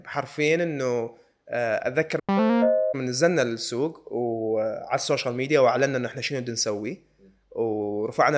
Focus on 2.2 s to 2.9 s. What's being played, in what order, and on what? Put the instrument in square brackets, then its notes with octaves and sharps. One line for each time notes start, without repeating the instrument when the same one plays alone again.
[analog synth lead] G3
[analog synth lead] A3 [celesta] C5
[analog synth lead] A#3
[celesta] C5 D#5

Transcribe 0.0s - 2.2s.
حرفيا إنه آه، أتذكر